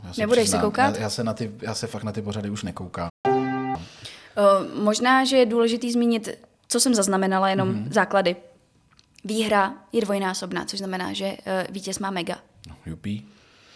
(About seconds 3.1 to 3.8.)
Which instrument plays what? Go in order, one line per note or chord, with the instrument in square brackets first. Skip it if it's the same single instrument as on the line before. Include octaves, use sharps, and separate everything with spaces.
[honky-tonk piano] C3 G4